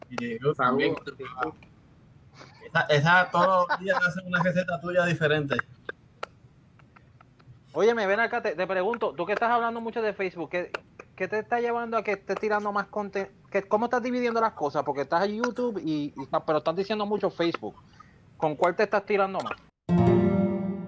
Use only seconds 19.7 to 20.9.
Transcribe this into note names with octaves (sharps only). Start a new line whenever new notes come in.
F3
A#2
G3